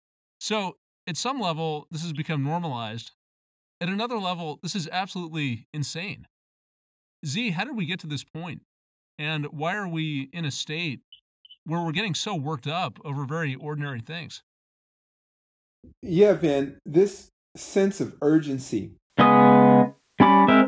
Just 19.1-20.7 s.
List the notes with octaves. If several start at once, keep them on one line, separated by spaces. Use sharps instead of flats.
C#3 G#3 B3 D#5 D#6
G3 C#4 B5 D6
G#3 C4 A#4 E5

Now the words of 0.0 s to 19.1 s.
So, at some level, this has become normalized. At another level, this is absolutely insane. Z, how did we get to this point? And why are we in a state where we're getting so worked up over very ordinary things? Yeah, Vin, this sense of urgency,